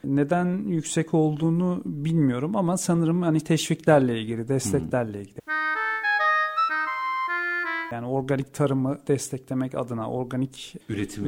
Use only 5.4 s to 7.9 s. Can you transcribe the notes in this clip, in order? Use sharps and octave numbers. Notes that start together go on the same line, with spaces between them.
D#4
A4
G#5
D#5
E6
D#4
C6
F4
E4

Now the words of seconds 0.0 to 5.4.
Neden yüksek olduğunu bilmiyorum ama sanırım hani teşviklerle ilgili, desteklerle ilgili.